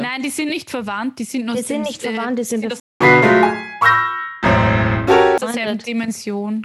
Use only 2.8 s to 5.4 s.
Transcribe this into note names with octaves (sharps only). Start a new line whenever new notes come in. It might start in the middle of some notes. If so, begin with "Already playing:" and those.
B2 D3 F#4 B4 B6 C7
F#3 G#3 A3 F4
G#5
B5 C#6 E6 F6 G6 A#6
E1 A1 F#2 A2 C4
C#4 F#4 G4 A4 A#4 C#5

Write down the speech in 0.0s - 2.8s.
Nein, die sind nicht verwandt, die sind nur Die sind nicht verwandt, die sind aus